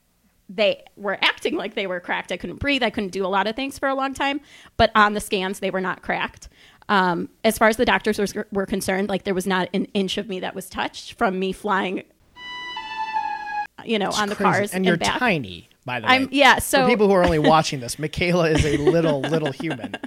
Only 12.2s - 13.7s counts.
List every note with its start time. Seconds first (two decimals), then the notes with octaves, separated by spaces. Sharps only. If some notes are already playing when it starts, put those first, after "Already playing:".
12.39 B5
12.77 A5
13.16 G#5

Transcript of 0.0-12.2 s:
They were acting like they were cracked. I couldn't breathe. I couldn't do a lot of things for a long time, but on the scans, they were not cracked. Um, as far as the doctors were, were concerned, like there was not an inch of me that was touched from me flying,